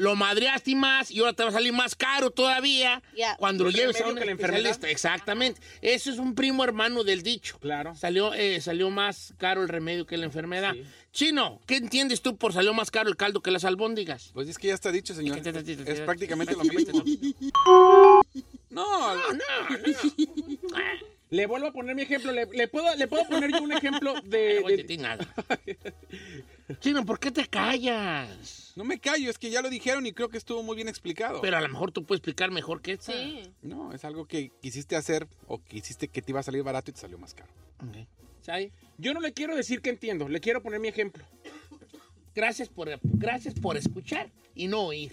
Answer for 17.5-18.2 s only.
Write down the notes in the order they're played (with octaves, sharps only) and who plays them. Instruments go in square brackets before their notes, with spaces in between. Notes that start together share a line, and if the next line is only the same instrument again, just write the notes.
[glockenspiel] C#6
[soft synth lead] F#4 [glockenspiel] C6
[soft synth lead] G4
[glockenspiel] G#5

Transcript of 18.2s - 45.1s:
No, No, no, no. Le vuelvo a poner mi ejemplo. Le, le puedo, le puedo poner yo un ejemplo de. Oye, de- ti nada. Chino, ¿por qué te callas? no me callo, es que ya lo dijeron y creo que estuvo muy bien explicado. Pero a lo mejor tú puedes explicar mejor que esta. Sí. No, es algo que quisiste hacer o quisiste que te iba a salir barato y te salió más caro. Ok. ¿Sabe? Yo no le quiero decir que entiendo, le quiero poner mi ejemplo. Gracias por, gracias por escuchar y no oír.